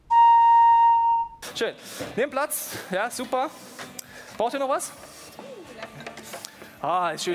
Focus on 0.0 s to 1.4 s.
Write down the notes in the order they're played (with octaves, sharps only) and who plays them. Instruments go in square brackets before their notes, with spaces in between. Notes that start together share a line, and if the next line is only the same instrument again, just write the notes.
[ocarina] A#5